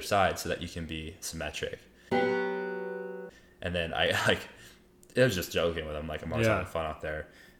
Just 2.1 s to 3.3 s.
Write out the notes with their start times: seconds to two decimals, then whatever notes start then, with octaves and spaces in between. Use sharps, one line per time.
2.11 F#3 B3 F#4 G4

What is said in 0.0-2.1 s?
side so that you can be symmetric